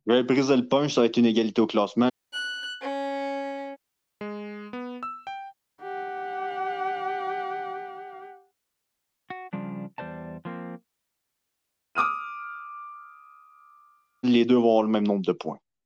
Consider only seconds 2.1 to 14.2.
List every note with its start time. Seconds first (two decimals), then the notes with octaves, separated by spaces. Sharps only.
2.32 F#6
2.81 C#4
4.21 G#3
4.73 B3
5.03 E6
5.27 G5
5.82 G4 F#5
9.30 F#4
9.53 C#3 F3 G3 D4
9.98 E2 G3 C5 D5 A5
10.45 F3 A#3 C4
11.95 D6 D#6 F6 D#7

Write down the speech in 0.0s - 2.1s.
vais briser le punch, ça va être une égalité au classement.